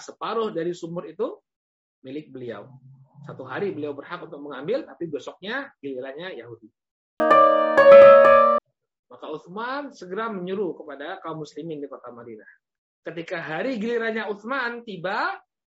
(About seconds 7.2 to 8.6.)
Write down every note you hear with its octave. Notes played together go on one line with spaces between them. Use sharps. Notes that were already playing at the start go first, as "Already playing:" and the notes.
Already playing: A#3 D#4
D5
C#5
E5
D#5
D5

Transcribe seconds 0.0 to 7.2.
Separuh dari sumur itu milik beliau. Satu hari beliau berhak untuk mengambil, tapi besoknya gilirannya Yahudi.